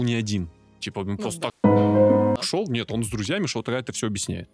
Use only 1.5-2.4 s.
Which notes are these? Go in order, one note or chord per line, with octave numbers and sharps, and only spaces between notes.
G#2 B4
C5
B3